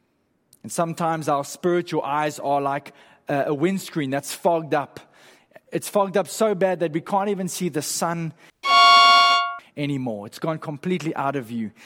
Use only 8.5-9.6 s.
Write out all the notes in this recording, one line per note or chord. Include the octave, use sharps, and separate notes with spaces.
F5 C#6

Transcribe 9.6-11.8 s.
anymore. It's gone completely out of view.